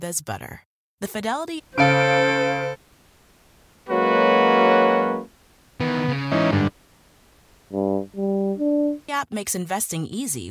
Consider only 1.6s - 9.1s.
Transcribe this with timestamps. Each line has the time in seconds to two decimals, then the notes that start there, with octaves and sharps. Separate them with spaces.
1.78 C#3 A4 C5 F5 D7
3.89 F#3 G#3 A#3 C#4 F#4 B4
5.80 D#3 E3 B3
6.08 C#3
6.32 G#2 E3 C#4 D#4
6.53 G2 D3
7.72 G2
8.16 G3
8.58 D4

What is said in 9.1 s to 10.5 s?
app makes investing easy